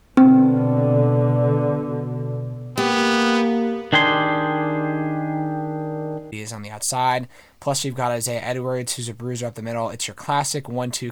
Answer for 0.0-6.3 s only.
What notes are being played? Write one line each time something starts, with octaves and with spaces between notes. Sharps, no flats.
B2 D3 C4
A#3 B3 G4
D#3 D4 G4 G#4 C6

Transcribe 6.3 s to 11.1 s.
he is on the outside. Plus, you've got Isaiah Edwards, who's a bruiser up the middle. It's your classic one-two